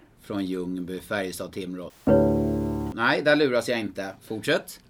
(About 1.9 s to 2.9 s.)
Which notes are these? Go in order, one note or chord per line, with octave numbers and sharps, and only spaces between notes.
D2 A2 E4 G4 B4 C#5